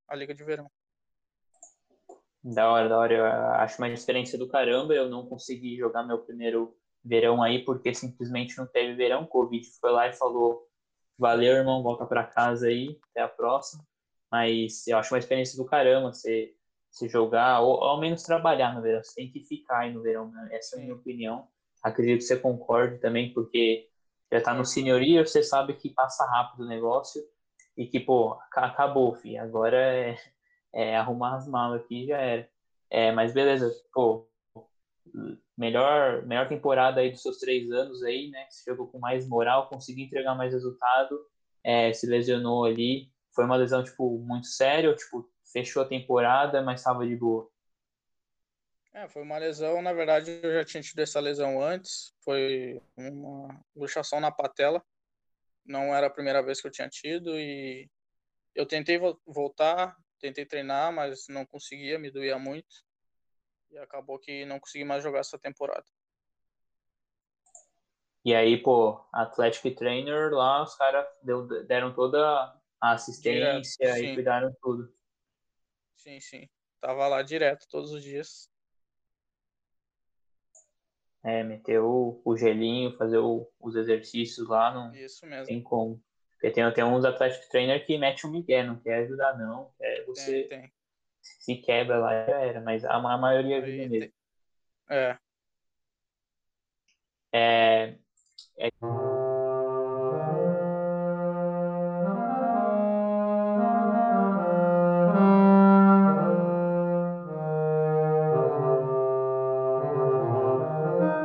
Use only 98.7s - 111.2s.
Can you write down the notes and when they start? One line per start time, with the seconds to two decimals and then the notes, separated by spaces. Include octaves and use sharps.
98.83 A#2
98.90 C3
99.95 C3
100.11 D#3
100.28 F3
100.46 F3
102.02 G3
102.14 A#3
102.27 C4
102.40 A#3
102.53 G#3
103.57 A#3
103.74 G#3
103.86 G#3
103.91 A#3
104.10 G3
104.30 G3
104.35 F3
105.06 G#3
105.12 G3
106.07 D#3
106.16 F3
107.20 D#3
108.32 C3
108.42 D3
108.58 C3
108.76 C3
109.80 D3
109.92 C3
110.05 C3
110.18 A#2
110.32 C3
110.57 D#3
110.83 F3
111.00 D#4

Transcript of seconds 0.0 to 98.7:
a Liga de Verão. Da hora, da hora. Eu acho uma diferença do caramba. Eu não consegui jogar meu primeiro verão aí porque simplesmente não teve verão. Covid foi lá e falou Valeu, irmão. Volta para casa aí. Até a próxima. Mas eu acho uma experiência do caramba você, você jogar, ou, ao menos trabalhar no verão. Você tem que ficar aí no verão, né? Essa é a minha opinião. Acredito que você concorde também, porque já tá no senhoria, você sabe que passa rápido o negócio e que, pô, acabou, filho. Agora é, é arrumar as malas aqui já era. É, mas beleza, pô, melhor, melhor temporada aí dos seus três anos aí, né? Jogou com mais moral, conseguiu entregar mais resultado, é, se lesionou ali. Foi uma lesão, tipo, muito séria, tipo, fechou a temporada, mas estava de boa. É, foi uma lesão, na verdade eu já tinha tido essa lesão antes, foi uma luxação na patela, não era a primeira vez que eu tinha tido e eu tentei voltar, tentei treinar, mas não conseguia, me doía muito e acabou que não consegui mais jogar essa temporada. E aí, pô, Athletic Trainer lá, os caras deram toda a assistência direto, e cuidaram tudo. Sim, sim. Tava lá direto todos os dias. É, meter o, o gelinho, fazer o, os exercícios lá, não Isso mesmo. tem como. Porque tem, tem uns Athletic Trainer que mete o Miguel, não quer ajudar, não. É você tem, tem se quebra lá já era, mas a, a maioria vive mesmo. É. É, é